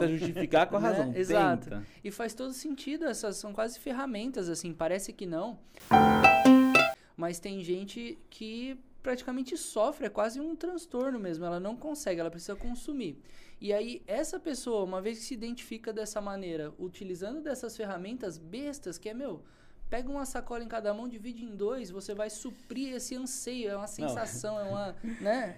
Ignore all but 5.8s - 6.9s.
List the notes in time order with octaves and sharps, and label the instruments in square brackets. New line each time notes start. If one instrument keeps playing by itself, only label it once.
[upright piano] F1 D2 G5
[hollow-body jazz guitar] E5 [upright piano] G5
[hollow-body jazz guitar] C4
E5 F5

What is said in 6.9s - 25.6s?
mas tem gente que praticamente sofre, é quase um transtorno mesmo, ela não consegue, ela precisa consumir. E aí, essa pessoa, uma vez que se identifica dessa maneira, utilizando dessas ferramentas bestas, que é, meu, pega uma sacola em cada mão, divide em dois, você vai suprir esse anseio, é uma sensação, Não. é uma, né?